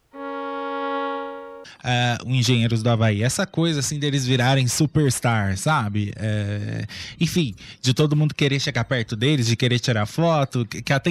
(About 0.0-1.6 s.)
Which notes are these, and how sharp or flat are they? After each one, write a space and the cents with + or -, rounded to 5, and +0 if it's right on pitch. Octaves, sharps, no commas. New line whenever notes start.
C#4 +0 A#4 +0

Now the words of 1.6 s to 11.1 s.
ah, o Engenheiros do Havaí. Essa coisa assim deles virarem superstar, sabe? É, enfim, de todo mundo querer chegar perto deles, de querer tirar foto, que, que até